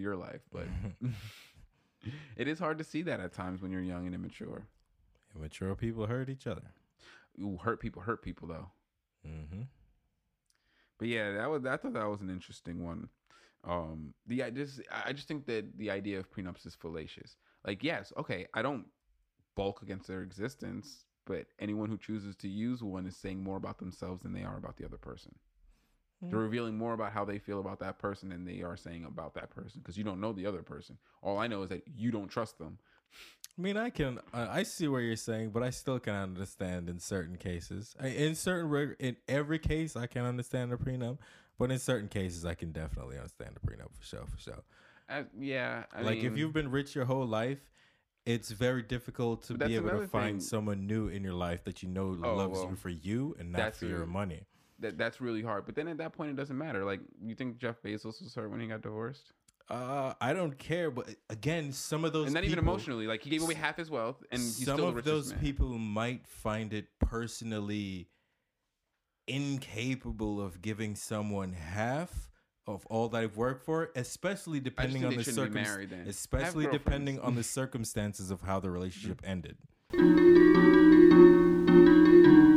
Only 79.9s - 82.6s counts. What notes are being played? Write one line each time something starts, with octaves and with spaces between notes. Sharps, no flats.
F4
F3 B3 D4 D#4
F4
D#4 F#4
F3 B3 D4 D#4 F#4
D#4
F4
F3 B3 D4 F4
F3 B3 D4 F4
D#4
F4
D3 F#3 D4 D#4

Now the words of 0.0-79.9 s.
your life. But it is hard to see that at times when you're young and immature. Immature people hurt each other. Ooh, hurt people hurt people though. hmm But yeah, that was I thought that was an interesting one. Um, the I just I just think that the idea of prenups is fallacious. Like, yes, okay, I don't bulk against their existence, but anyone who chooses to use one is saying more about themselves than they are about the other person. They're mm. revealing more about how they feel about that person than they are saying about that person because you don't know the other person. All I know is that you don't trust them. I mean, I can, I I see what you're saying, but I still can understand in certain cases. I- In certain, in every case, I can understand the prenup, but in certain cases, I can definitely understand the prenup for sure, for sure. I, yeah, I like if you've been rich your whole life, it's very difficult to be able to find thing. someone new in your life that you know Oh, loves well, you for you and not for your money. That that's really hard. But then at that point, it doesn't matter. Like, you think Jeff Bezos was hurt when he got divorced? Uh, I don't care, but again, some of those and not even emotionally. Like he gave away half his wealth, and he's some of those man. people might find it personally incapable of giving someone half of all that I've worked for, especially depending on the shouldn't circum- especially depending on the circumstances of how the relationship ended.